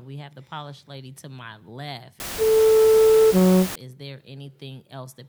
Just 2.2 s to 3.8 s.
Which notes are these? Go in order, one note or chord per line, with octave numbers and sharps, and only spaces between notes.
A4
F#3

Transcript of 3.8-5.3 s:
Is there anything else that